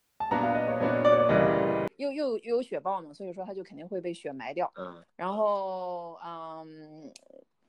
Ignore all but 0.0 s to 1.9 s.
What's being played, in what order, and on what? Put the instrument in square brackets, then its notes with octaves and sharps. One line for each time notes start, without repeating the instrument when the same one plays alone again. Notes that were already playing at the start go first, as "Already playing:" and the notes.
[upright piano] A5
[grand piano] A#2 F#3 B3 D4 F#4 [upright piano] A#5
[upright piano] F5
D#5
C#5
[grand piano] A#2 F#3 B3 D4 F#4 [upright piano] C#5
[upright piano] D5
C#5
D5
[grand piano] D2 C#3 E3 G3 A#3 [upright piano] D#5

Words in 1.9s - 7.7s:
又又又有雪豹嘛，所以说它就肯定会被雪埋掉。嗯，然后嗯，